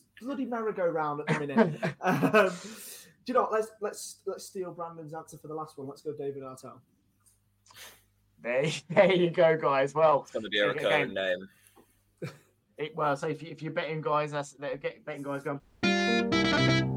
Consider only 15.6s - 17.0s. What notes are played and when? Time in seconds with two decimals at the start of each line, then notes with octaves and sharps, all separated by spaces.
15.84 G3 F4
16.07 A#3
16.32 C2 E4
16.44 E4
16.53 D4
16.57 C3 E4
16.69 E4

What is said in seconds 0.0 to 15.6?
bloody merry-go-round at the minute. um, do you know what? Let's let's let's steal Brandon's answer for the last one. Let's go, David Artell. There, there you go, guys. Well, it's going to be a recurring name. It, well, so if, you, if you're betting guys, that's get betting guys go and